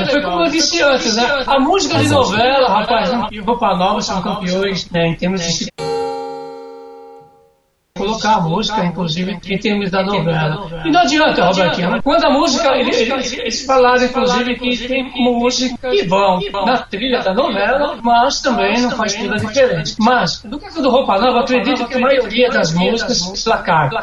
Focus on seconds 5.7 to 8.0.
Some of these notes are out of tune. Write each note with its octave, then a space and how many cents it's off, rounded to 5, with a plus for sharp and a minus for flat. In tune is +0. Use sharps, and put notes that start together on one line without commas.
C#4 -40 G4 -5 A#4 -25